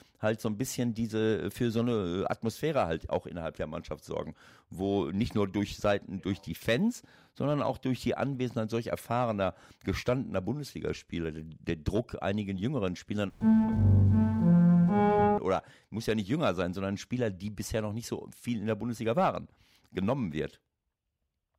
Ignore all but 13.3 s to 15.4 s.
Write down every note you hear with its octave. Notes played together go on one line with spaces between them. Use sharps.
A3
G1
A3
F3
G#3